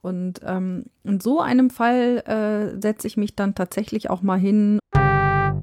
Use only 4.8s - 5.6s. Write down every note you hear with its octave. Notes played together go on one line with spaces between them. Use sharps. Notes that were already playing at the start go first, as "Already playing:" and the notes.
G1 C#3 G4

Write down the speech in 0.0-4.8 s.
Und ähm, in so einem Fall äh, setze ich mich dann tatsächlich auch mal hin